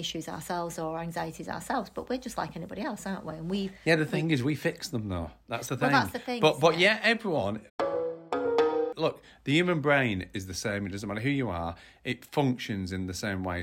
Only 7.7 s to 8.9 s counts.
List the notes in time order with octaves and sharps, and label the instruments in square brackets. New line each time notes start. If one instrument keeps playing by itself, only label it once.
[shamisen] E3 [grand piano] C#5
[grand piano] B4
[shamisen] C#3 [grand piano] B4
[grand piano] A#4
[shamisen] D#3 [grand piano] A#4
[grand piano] B4